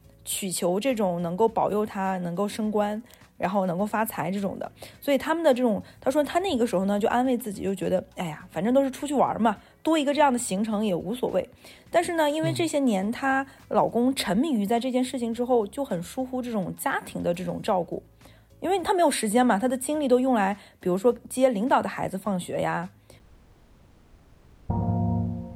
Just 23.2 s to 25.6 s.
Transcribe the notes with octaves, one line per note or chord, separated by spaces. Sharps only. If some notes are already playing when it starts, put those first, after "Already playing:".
D#1 G#2 F3 A#3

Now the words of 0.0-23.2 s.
祈求这种能够保佑他能够升官。然后能够发财这种的。所以他们的这种，他说他那个时候呢就安慰自己，就觉得哎呀，反正都是出去玩嘛，多一个这样的行程也无所谓。但是呢，因为这些年她老公沉迷于在这件事情之后，就很疏忽这种家庭的这种照顾，因为他没有时间嘛，他的精力都用来，比如说接领导的孩子放学呀，